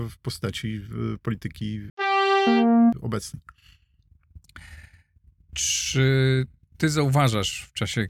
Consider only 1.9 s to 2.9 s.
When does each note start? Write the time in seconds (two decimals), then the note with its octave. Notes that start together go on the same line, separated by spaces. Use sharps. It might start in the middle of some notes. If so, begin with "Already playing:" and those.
2.00 G4
2.47 A#3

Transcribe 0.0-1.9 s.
w postaci polityki